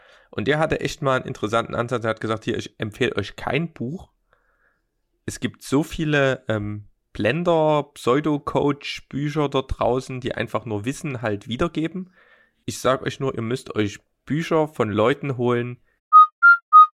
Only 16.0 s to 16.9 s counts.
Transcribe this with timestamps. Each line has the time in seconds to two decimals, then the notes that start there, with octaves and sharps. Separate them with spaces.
16.13 D#6
16.43 F6
16.73 D#6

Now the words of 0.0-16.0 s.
Und der hatte echt mal einen interessanten Ansatz. Er hat gesagt, hier, ich empfehle euch kein Buch. Es gibt so viele ähm, Blender, Pseudo-Coach-Bücher dort draußen, die einfach nur Wissen halt wiedergeben. Ich sag euch nur, ihr müsst euch Bücher von Leuten holen,